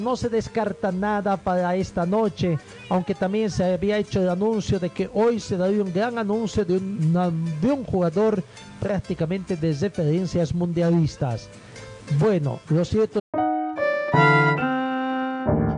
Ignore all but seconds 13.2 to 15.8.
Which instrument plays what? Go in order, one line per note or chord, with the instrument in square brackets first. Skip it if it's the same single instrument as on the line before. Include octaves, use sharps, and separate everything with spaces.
[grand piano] D#4 F#5
[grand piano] C#5 [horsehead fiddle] D5
[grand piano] D3 E3 [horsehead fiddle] F5 B5
[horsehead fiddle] C4 [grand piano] F6 E7
[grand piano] A#1 D#2 A2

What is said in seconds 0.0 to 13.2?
no se descarta nada para esta noche, aunque también se había hecho el anuncio de que hoy se daría un gran anuncio de un, de un jugador prácticamente de referencias mundialistas. Bueno, lo cierto